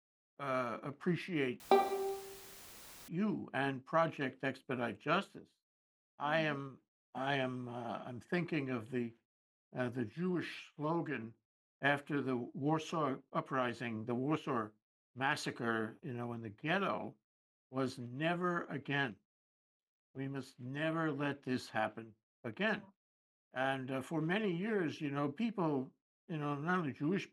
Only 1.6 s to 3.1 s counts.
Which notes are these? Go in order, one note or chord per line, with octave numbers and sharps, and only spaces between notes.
G4